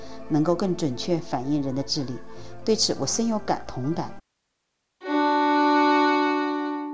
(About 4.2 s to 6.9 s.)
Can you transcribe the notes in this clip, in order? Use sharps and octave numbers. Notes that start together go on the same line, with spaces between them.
D4 F#4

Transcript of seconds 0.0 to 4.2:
能够更准确反映人的智力。对此，我深有感同感。